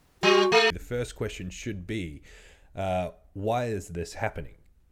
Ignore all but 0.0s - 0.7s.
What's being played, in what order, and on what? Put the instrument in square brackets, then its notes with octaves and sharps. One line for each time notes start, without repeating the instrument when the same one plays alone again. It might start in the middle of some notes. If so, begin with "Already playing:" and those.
[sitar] G3 [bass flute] F#4
[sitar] A3 [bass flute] A4